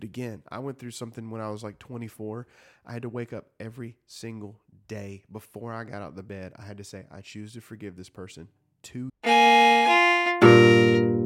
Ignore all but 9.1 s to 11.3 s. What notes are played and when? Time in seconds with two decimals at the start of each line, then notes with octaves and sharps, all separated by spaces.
9.24 A#3 G#5
9.88 F4
10.42 G2 A#2 A#4